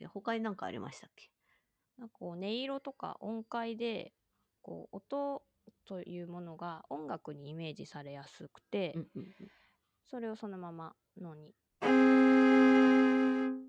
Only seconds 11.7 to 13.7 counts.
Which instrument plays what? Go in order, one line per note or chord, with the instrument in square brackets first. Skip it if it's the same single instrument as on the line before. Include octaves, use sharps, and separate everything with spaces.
[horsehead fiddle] C4 G#4